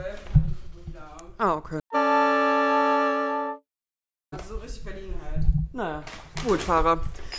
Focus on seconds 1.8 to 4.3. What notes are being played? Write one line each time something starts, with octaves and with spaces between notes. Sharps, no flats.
C#4 A4 D5 A5